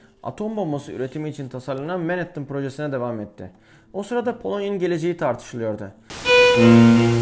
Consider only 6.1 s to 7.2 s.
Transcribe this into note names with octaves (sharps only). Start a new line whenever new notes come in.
B4
A#2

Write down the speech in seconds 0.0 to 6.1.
atom bombası üretimi için tasarlanan Manhattan projesine devam etti. O sırada Polonya'nın geleceği tartışılıyordu.